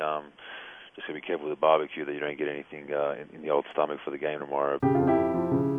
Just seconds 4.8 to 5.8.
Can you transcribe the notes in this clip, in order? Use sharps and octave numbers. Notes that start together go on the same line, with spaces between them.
C#3 G4
F2 F4
E4 G4
F2
F3
C#3